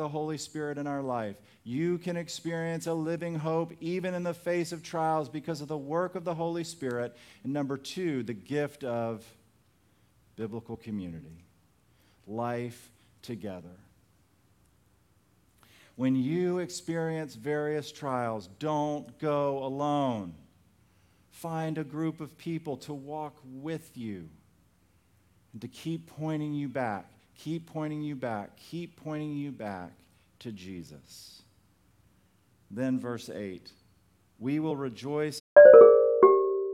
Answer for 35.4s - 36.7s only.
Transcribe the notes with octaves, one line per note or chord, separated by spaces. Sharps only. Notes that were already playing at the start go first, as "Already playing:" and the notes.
D5
C5
A#4
G#4
G4